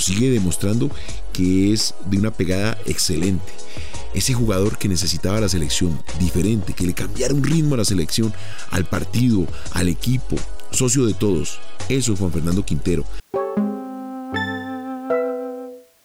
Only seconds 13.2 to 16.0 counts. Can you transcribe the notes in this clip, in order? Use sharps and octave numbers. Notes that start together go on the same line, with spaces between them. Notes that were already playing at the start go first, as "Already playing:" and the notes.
G4 A4 C#5
G#3 C4
G2 A4 A6
B4 E5